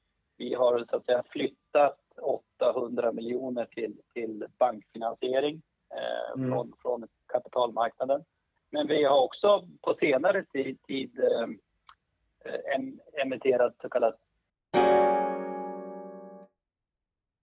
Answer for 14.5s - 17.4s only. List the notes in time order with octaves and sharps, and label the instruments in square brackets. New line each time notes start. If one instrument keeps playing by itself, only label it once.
[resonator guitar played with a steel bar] F#3 G3 A#3 C#4 F#4 G#4